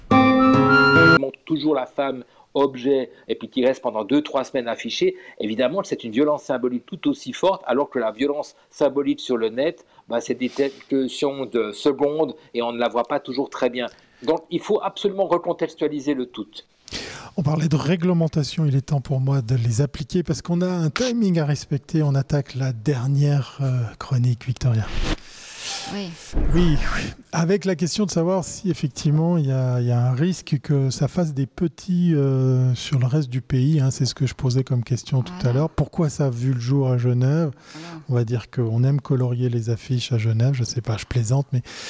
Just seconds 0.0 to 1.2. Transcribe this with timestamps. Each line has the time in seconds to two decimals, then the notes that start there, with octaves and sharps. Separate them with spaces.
0.11 C4 D6
0.39 E6
0.54 C#3
0.68 F6
0.95 E3